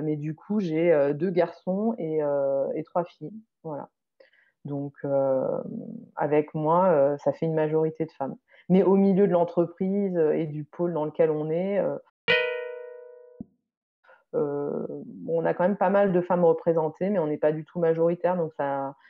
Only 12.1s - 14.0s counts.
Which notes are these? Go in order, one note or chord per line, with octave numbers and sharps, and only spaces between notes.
A#4 B4 D#5